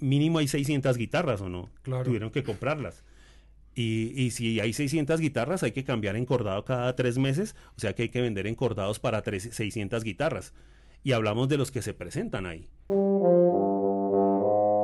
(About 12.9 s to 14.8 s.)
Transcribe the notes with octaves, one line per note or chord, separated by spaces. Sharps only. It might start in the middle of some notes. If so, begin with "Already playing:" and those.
Already playing: G3
F3
G2
G2
G2
G#2